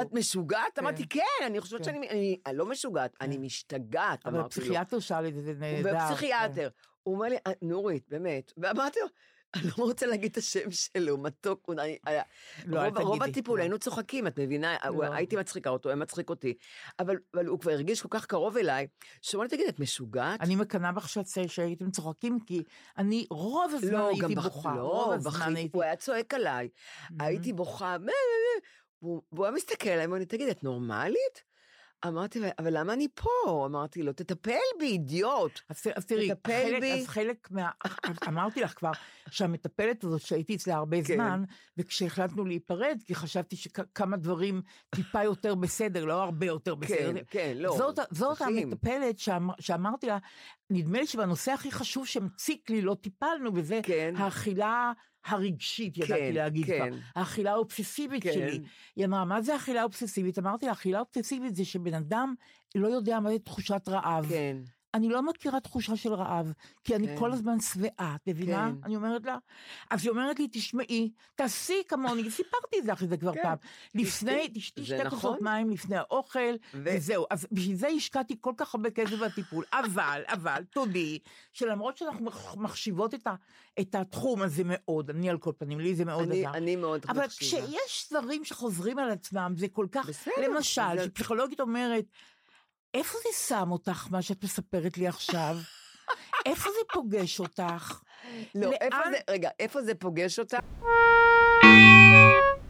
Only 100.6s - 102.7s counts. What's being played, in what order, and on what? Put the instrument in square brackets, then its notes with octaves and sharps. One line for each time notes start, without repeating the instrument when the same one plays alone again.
[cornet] A#4
[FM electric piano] A2 C#6 [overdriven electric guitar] G4 [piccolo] D#7
[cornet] C#5